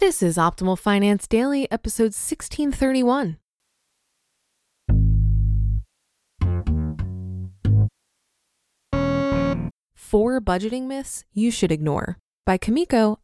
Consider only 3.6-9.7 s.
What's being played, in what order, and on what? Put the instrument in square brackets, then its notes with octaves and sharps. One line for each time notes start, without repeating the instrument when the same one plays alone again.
[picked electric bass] G#1
[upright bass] F2
D#2
F#2
G#1
[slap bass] E1 [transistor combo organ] C#4
[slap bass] D#1 F3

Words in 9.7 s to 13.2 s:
Four Budgeting Myths You Should Ignore by Kumiko